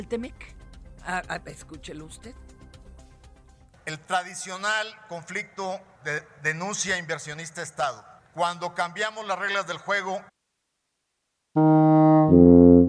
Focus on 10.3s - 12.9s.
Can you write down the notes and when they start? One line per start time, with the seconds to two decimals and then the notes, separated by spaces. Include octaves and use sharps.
11.57 D#3
12.30 F2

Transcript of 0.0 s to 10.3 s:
el TEMEC. Ah, ah, escúchelo usted. El tradicional conflicto de denuncia inversionista-Estado. Cuando cambiamos las reglas del juego